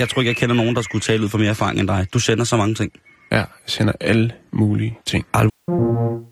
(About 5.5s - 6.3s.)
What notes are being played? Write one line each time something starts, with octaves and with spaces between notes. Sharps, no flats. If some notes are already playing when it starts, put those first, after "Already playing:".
F3
A#2
A#2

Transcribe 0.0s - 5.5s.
jeg tror ikke, jeg kender nogen, der skulle tale ud for mere erfaring end dig. Du sender så mange ting. Ja, jeg sender alle mulige ting. Alt